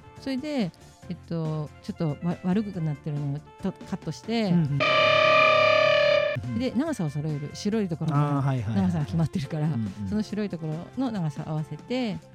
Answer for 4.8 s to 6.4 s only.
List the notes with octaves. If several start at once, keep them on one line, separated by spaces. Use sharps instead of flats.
D5 D#5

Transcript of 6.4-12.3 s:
ん。で長さを揃える。白いところのはいはいはい。長さが決まってるから、うんうんその白いところの長さを合わせて。